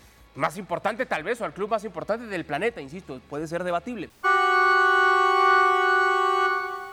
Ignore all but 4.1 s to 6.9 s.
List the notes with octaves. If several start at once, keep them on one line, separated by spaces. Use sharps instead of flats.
F#4 G4 C#6 F#6